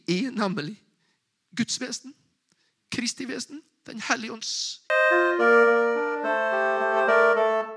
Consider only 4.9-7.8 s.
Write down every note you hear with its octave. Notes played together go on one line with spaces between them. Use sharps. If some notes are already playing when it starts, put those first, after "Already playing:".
Already playing: C5 D#5
F4
A#3 A#4 D5
A#3
D4
A3 A4 C5
G4
A3
C5
A3 A#4 D5
A3 A4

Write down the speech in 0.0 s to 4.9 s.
er nemlig Guds vesen, Kristi vesen, Den hellige ånds